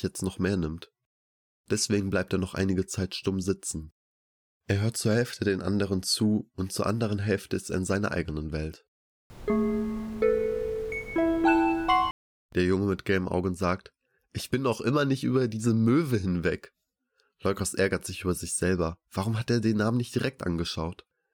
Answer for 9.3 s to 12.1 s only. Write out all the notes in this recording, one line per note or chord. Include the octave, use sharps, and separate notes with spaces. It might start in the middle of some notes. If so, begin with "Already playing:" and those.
A3 G#4
A4 B4
C#7
E4 E5
E4 G5 A5 F#6 E7
F#5 C6 C#6 C7 F#7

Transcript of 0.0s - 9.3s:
jetzt noch mehr nimmt. Deswegen bleibt er noch einige Zeit stumm sitzen. Er hört zur Hälfte den anderen zu und zur anderen Hälfte ist er in seiner eigenen Welt.